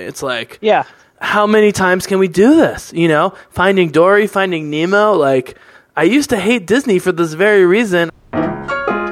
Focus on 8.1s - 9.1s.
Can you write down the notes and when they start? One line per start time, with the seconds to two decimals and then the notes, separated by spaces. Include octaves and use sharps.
8.33 A#1 D#3 E3
8.46 C#2
8.68 C#5 C#6 F6
8.87 G#3 F4 G#4